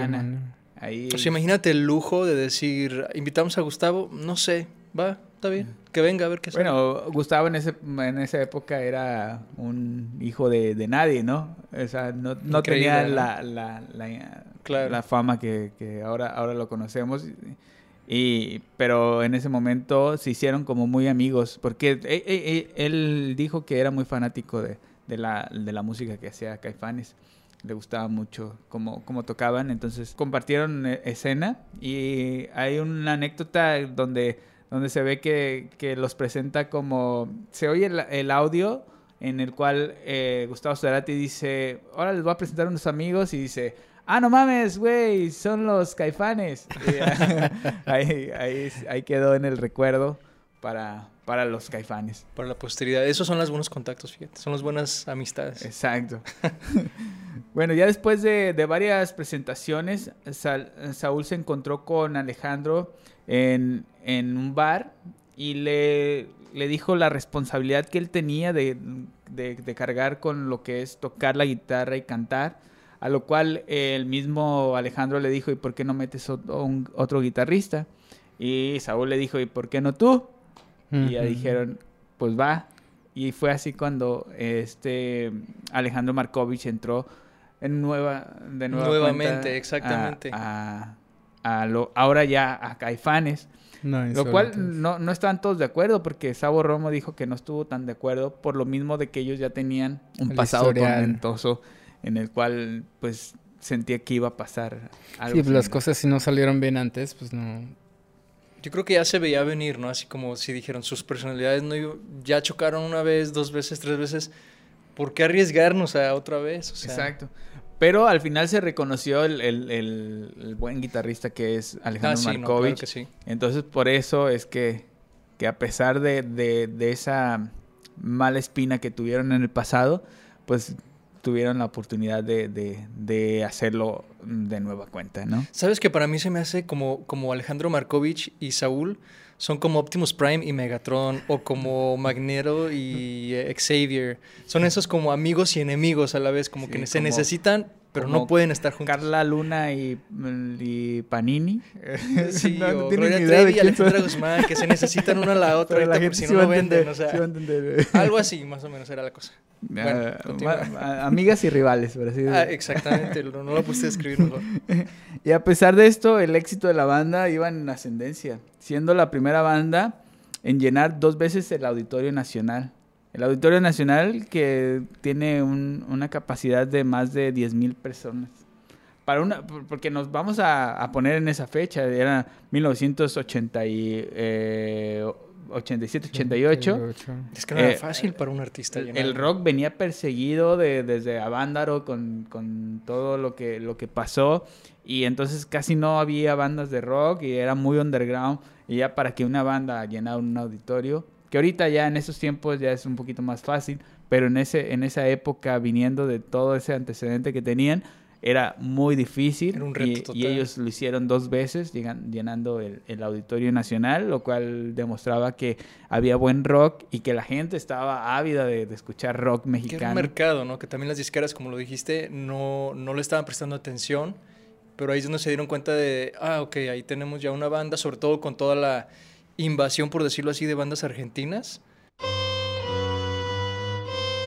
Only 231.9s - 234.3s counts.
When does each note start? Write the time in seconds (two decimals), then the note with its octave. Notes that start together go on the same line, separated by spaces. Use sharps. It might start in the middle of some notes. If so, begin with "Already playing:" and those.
232.00 G2 C5
232.63 F#2 B4
233.25 G2
233.56 G#2
233.87 G2 C5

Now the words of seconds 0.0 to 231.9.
Humana. humana. Ahí. O sea, imagínate el lujo de decir, invitamos a Gustavo, no sé, va, está bien, que venga a ver qué sale. Bueno, Gustavo en, ese, en esa época era un hijo de, de nadie, ¿no? O sea, no, no tenía ¿no? la, la, la, Claro. la fama que, que ahora, ahora lo conocemos. Y, pero en ese momento se hicieron como muy amigos, porque e- e- e- él dijo que era muy fanático de, de, la, de la música que hacía Caifanes. Le gustaba mucho cómo, cómo tocaban, entonces compartieron eh, escena y hay una anécdota donde, donde se ve que, que los presenta como... Se oye el, el audio en el cual eh, Gustavo Cerati dice, ahora les voy a presentar unos amigos y dice, ah, no mames, güey, son los caifanes. Y, ahí, ahí, ahí quedó en el recuerdo para, para los caifanes. Para la posteridad. Esos son los buenos contactos, fíjate. Son las buenas amistades. Exacto. bueno, ya después de, de varias presentaciones, Sa- Saúl se encontró con Alejandro en, en un bar y le, le dijo la responsabilidad que él tenía de, de- de cargar con lo que es tocar la guitarra y cantar. A lo cual eh, el mismo Alejandro le dijo, ¿y por qué no metes otro, un- otro guitarrista? Y Saúl le dijo, ¿y por qué no tú? Y ya dijeron, pues va. Y fue así cuando este Alejandro Markovich entró en nueva, de nueva Nuevamente, exactamente. A, a- a lo, ahora ya a Caifanes. No, Lo cual no, no estaban todos de acuerdo porque Sabo Romo dijo que no estuvo tan de acuerdo por lo mismo de que ellos ya tenían un El pasado tormentoso en el cual pues sentía que iba a pasar algo. Sí, pues las cosas si no salieron bien antes, pues no. Yo creo que ya se veía venir, ¿no? Así como si dijeron, sus personalidades no ya chocaron una vez, dos veces, tres veces. ¿Por qué arriesgarnos a otra vez? O sea, Exacto. Pero al final se reconoció el, el- el- el buen guitarrista que es Ah, Alejandro sí, no, claro Markovich. que sí. Entonces, por eso es que, que a pesar de, de- de esa mala espina que tuvieron en el pasado, pues tuvieron la oportunidad de, de- de hacerlo de nueva cuenta, ¿no? ¿Sabes que para mí se me hace como, como Alejandro Markovich y Saúl son como Optimus Prime y Megatron o como Magneto y eh, Xavier? Son esos como amigos y enemigos a la vez, como Sí, que se como- necesitan, pero como no pueden estar juntos. Carla Luna y, y Panini. Sí, No, o Gloria Trevi y. Alejandra Guzmán, que se necesitan una a la otra, la gente si no, no entender, venden, o sea, sí va a entender. algo así más o menos era la cosa. Bueno, Ah, amigas y rivales, por así Ah, decirlo. exactamente, no, no lo puse a escribir mejor. Y a pesar de esto, el éxito de la banda iba en ascendencia, siendo la primera banda en llenar dos veces el Auditorio Nacional. El Auditorio Nacional que tiene un- una capacidad de más de 10.000 personas. Para una, por- porque nos vamos a, a poner en esa fecha, era 1980 y, eh, 87, 88. Es que no era Eh, fácil para un artista El, llenar. el rock venía perseguido de, desde Avándaro con, con todo lo que, lo que pasó y entonces casi no había bandas de rock y era muy underground y ya para que una banda llenara un auditorio, que ahorita ya en esos tiempos ya es un poquito más fácil, pero en, ese, en esa época viniendo de todo ese antecedente que tenían, era muy difícil. Era un reto y, total. y ellos lo hicieron dos veces, llegan- llenando el, el Auditorio Nacional, lo cual demostraba que había buen rock y que la gente estaba ávida de, de escuchar rock Que era un mexicano. mercado, ¿no? Que también las disqueras, como lo dijiste, no, no le estaban prestando atención, pero ahí es donde se dieron cuenta de, ah, ok, ahí tenemos ya una banda, sobre todo con toda la invasión, por decirlo así, de bandas argentinas,